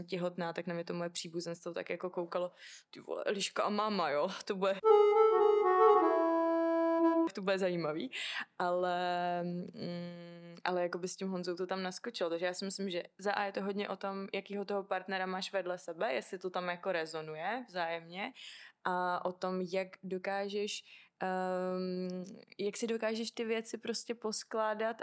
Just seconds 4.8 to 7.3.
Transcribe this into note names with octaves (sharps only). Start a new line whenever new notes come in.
A4
G#4
A4
F#4
G#4
F#4
A4
G#4
F#4
E4
E4